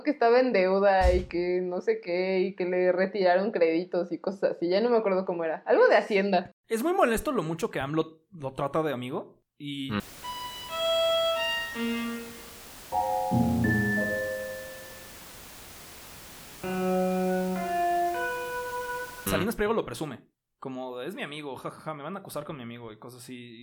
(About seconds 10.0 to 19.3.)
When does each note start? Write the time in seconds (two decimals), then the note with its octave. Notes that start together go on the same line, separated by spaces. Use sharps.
10.23 B5
10.70 E5
11.36 A#5
11.74 A#3
12.92 C5 F#5 G#5 A#5
13.31 F2 A#2
13.64 G#2 A6
13.96 C5 D#5
16.64 F#3
17.56 F4
18.14 B4